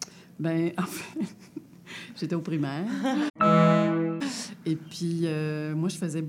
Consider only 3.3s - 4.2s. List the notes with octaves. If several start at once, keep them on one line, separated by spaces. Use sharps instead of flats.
E3 G#3 E6